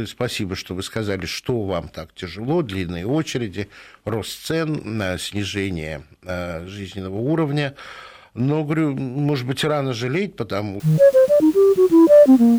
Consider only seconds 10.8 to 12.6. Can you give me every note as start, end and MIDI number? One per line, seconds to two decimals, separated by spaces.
10.83 10.97 51
10.99 11.08 73
11.14 11.25 72
11.29 11.39 74
11.41 11.49 63
11.54 11.72 67
11.77 11.85 66
11.91 12.08 64
12.08 12.25 74
12.27 12.38 60
12.39 12.56 58